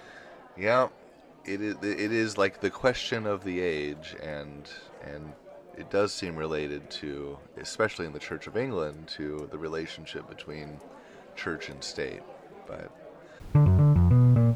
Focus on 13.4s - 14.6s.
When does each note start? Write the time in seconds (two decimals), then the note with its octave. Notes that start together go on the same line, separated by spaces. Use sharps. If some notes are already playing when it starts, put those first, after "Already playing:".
13.55 D3
13.66 F#2
13.79 D3
13.96 F2
14.11 B2
14.36 A#2